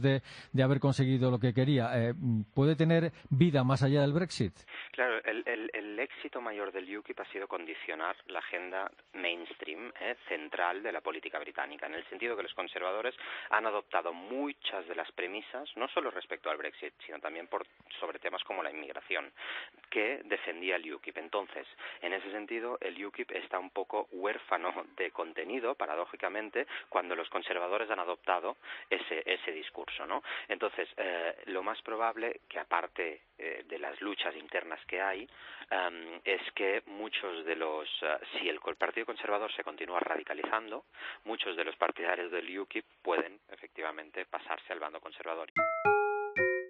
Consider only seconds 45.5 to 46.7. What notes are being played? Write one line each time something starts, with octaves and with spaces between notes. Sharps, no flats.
E5 E6 C7
G#4 G#5 F6 D#7
F#4 C5 A#6 D7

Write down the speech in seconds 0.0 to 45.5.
de, haber conseguido lo que quería? Eh, ¿Puede tener vida más allá del Brexit? Claro, el, éxito mayor del UKIP ha sido condicionar la agenda mainstream, central de la política británica, en el sentido que los conservadores han adoptado muchas de las premisas, no solo respecto al Brexit, sino también por, sobre temas como la inmigración, que defendía el UKIP. Entonces, en ese sentido, el UKIP está un poco huérfano de contenido, paradójicamente, cuando los conservadores han adoptado ese, ese discurso, ¿no? Entonces, eh, lo más probable que aparte eh, de las luchas internas que hay em, es que muchos de los, eh, si el, Partido Conservador se continúa radicalizando, muchos de los partidarios del UKIP pueden efectivamente pasarse al bando conservador.